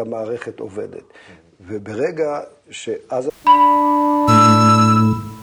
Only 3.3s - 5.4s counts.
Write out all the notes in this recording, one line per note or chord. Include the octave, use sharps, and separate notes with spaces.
D4 B5
A2 E6